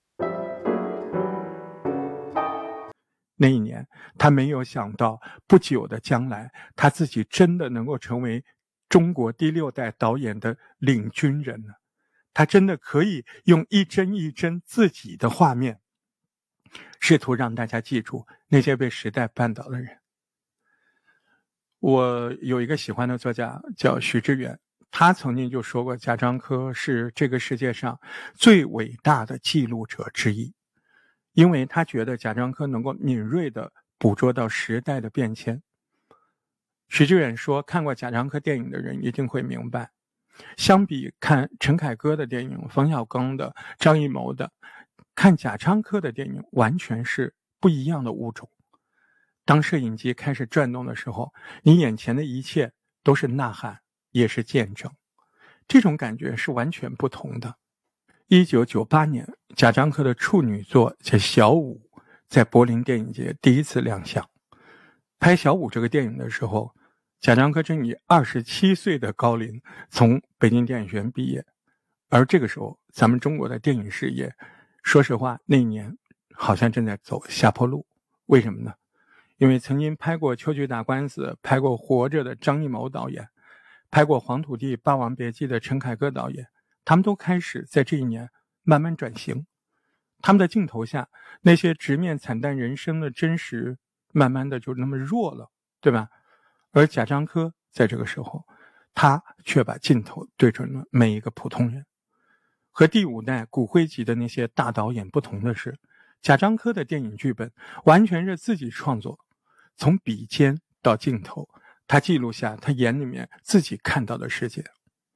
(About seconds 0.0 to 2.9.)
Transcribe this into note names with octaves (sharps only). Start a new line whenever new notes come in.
F3 G3 C4 E5
F#3 A3 A#3 D4 E4 G#4
E3 F#3 G3
C#3 D4 F#4 A4 B4
E4 A4 D#5 G5 A5 C#6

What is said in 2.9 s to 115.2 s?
那一年，他没有想到，不久的将来，他自己真的能够成为中国第六代导演的领军人呢。他真的可以用一帧一帧自己的画面，试图让大家记住那些被时代绊倒的人。我有一个喜欢的作家叫徐志远，他曾经就说过，贾樟柯是这个世界上最伟大的记录者之一。因为他觉得贾樟柯能够敏锐地捕捉到时代的变迁。徐志远说：“看过贾樟柯电影的人一定会明白，相比看陈凯歌的电影、冯小刚的、张艺谋的，看贾樟柯的电影完全是不一样的物种。当摄影机开始转动的时候，你眼前的一切都是呐喊，也是见证，这种感觉是完全不同的。”一九九八年，贾樟柯的处女作叫《小五》在柏林电影节第一次亮相。拍《小五》这个电影的时候，贾樟柯正以二十七岁的高龄从北京电影学院毕业。而这个时候，咱们中国的电影事业，说实话，那一年好像正在走下坡路。为什么呢？因为曾经拍过《秋菊打官司》、拍过《活着》的张艺谋导演，拍过《黄土地》《霸王别姬》的陈凯歌导演。他们都开始在这一年慢慢转型，他们的镜头下那些直面惨淡人生的真实，慢慢的就那么弱了，对吧？而贾樟柯在这个时候，他却把镜头对准了每一个普通人。和第五代骨灰级的那些大导演不同的是，贾樟柯的电影剧本完全是自己创作，从笔尖到镜头，他记录下他眼里面自己看到的世界。